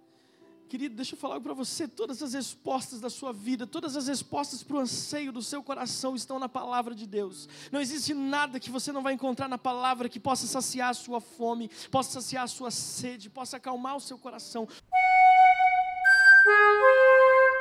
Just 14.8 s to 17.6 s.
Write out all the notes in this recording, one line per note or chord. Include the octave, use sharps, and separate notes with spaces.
F#5
G6
G#4
C5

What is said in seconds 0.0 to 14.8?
Querido, deixa eu falar para você: todas as respostas da sua vida, todas as respostas para o anseio do seu coração estão na palavra de Deus. Não existe nada que você não vai encontrar na palavra que possa saciar a sua fome, possa saciar a sua sede, possa acalmar o seu coração.